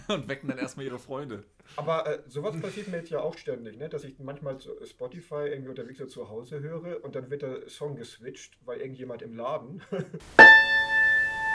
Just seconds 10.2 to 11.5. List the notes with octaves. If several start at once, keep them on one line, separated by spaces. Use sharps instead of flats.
A5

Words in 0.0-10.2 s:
Und wecken dann erstmal ihre Freunde. Aber äh, sowas passiert mir jetzt ja auch ständig, ne? dass ich manchmal zu Spotify irgendwie unterwegs zu Hause höre und dann wird der Song geswitcht, weil irgendjemand im Laden,